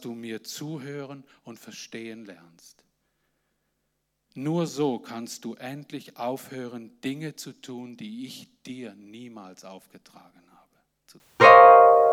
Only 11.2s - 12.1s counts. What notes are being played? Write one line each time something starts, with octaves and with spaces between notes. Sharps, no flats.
G4 A#4 C5 C#5 D#5 F5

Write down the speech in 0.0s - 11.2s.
du mir zuhören und verstehen lernst. Nur so kannst du endlich aufhören, Dinge zu tun, die ich dir niemals aufgetragen habe zu